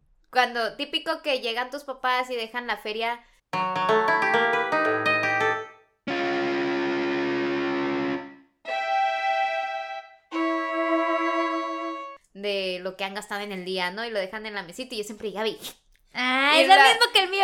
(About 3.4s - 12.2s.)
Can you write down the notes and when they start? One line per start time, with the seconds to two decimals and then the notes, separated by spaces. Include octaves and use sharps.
3.53 F#3
3.76 F#3
3.89 A3
4.08 E4
4.22 G4
4.33 A#3
4.53 B4
4.72 D#4
4.85 A2
5.06 D#5
5.23 G4
5.40 A4
6.08 C#4 F4
8.67 E5 G5
10.32 E4 C#5